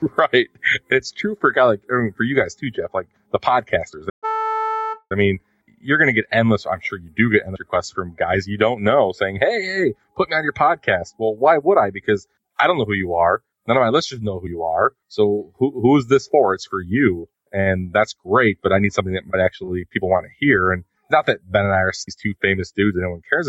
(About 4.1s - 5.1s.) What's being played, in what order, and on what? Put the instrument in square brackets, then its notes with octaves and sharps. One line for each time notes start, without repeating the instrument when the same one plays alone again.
[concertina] A4